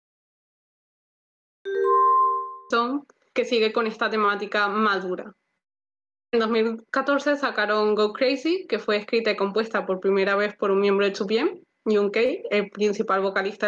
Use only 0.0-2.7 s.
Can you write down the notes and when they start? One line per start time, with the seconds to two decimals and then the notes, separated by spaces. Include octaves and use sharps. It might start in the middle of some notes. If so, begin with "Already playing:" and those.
1.65 G4
1.75 A#4
1.84 C6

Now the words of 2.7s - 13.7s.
Song que sigue con esta temática madura. En 2014 sacaron Go Crazy, que fue escrita y compuesta por primera vez por un miembro de 2PM, Yoon el principal vocalista